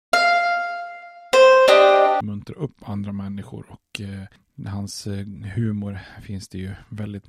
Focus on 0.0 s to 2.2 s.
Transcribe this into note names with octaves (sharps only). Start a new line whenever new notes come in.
F5
C5
D4 G4 D#5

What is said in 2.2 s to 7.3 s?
muntra upp andra människor. Och eh, hans eh, humor finns det ju väldigt